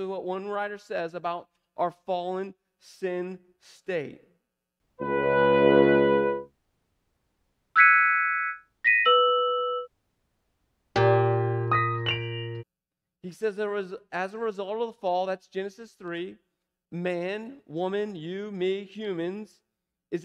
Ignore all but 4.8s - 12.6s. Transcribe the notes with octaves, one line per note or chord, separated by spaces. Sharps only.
C#2 B4
E6 F#6 G#6 B6 C#7 D#7
A#6 B6 D#7
B4 E6 F#7
A#2 G4
D#6 A#6 B6
D7 F7 F#7